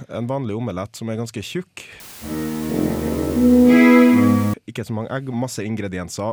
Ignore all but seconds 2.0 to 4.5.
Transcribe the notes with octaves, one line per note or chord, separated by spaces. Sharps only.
D#2
F1
F#1
B3
E4 G#4 B4
G#2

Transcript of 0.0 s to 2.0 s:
En vanlig omelett som er ganske tjukk,